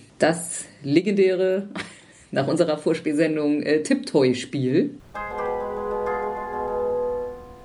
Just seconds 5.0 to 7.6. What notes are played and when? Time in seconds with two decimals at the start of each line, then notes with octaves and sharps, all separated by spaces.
5.14 G#3 G#4 C5
5.30 B2
5.38 G4 B4
5.45 B2
5.60 G#3
5.76 G#3
5.91 B2
6.06 B2 F4 G#4
6.22 G#3
6.36 G#3
6.53 B2
6.68 B2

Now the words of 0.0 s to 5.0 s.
Das legendäre, nach unserer Vorspielsendung, äh, Tiptoy-Spiel.